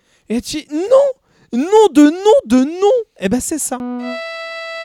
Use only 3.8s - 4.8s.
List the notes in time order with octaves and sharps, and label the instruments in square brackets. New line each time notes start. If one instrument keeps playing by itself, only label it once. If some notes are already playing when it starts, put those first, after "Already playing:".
Already playing: [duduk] B3
[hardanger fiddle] E5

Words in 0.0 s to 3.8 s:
Et tu dis non, Nom de nom de nom Eh ben c'est ça.